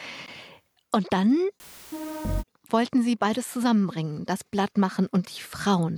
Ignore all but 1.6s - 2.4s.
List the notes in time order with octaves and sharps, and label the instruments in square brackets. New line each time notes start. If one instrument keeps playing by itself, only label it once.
[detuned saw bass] D#4
[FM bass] F#1